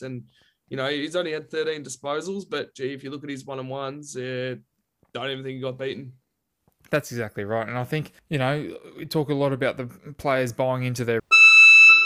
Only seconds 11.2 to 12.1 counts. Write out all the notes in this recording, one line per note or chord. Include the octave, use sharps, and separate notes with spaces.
E6